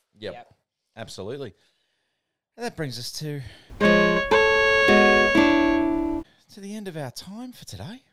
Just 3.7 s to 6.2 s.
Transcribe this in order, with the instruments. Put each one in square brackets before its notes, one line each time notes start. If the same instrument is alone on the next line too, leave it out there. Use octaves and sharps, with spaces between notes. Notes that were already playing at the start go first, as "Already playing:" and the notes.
[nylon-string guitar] F3 G#3 [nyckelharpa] C#5
[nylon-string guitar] A4 [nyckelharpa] C#5
[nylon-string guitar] G#3 B3 F#4
D4 E4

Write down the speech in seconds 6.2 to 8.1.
to the end of our time for today.